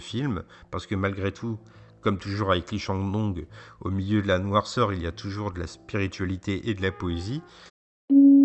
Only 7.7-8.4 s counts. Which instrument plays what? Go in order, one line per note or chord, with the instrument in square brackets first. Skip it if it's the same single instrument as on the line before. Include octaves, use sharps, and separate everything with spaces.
[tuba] C#4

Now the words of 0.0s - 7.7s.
film, parce que malgré tout, comme toujours avec Lee Chang-dong, au milieu de la noirceur, il y a toujours de la spiritualité et de la poésie.